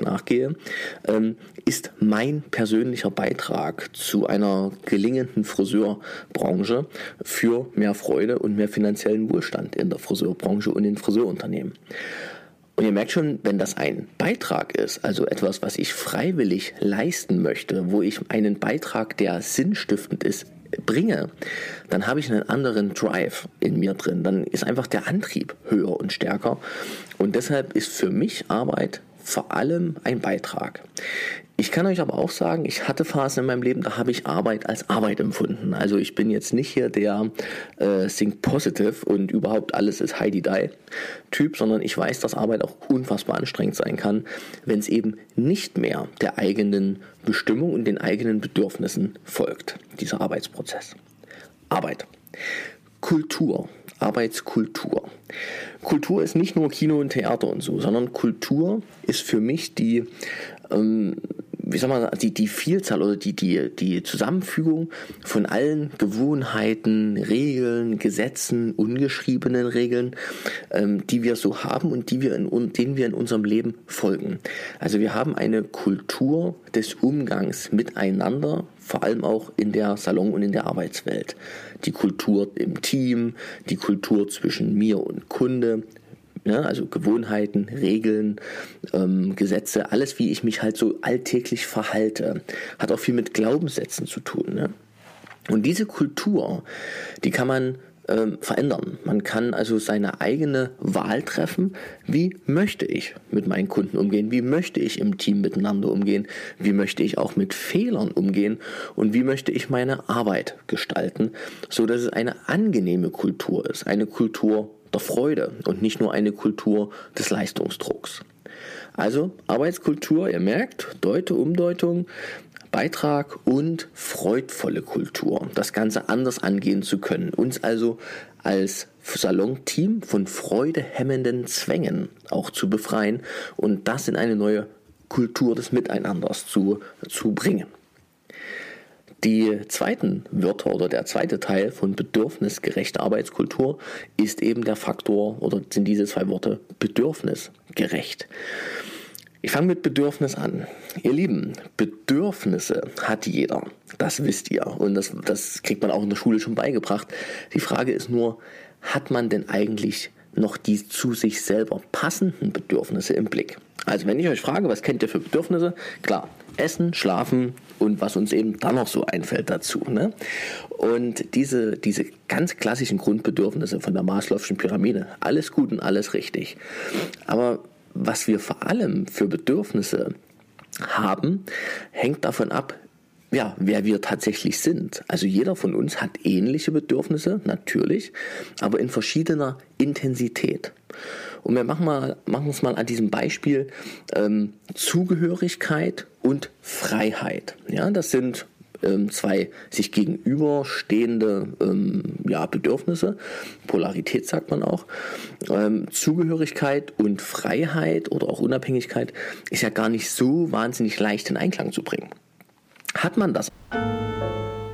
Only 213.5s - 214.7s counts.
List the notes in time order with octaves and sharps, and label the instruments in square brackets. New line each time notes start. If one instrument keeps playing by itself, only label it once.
[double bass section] A1 G#2 [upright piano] A3 A#3 F#6 [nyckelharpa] A4
[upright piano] F4 C5 C#5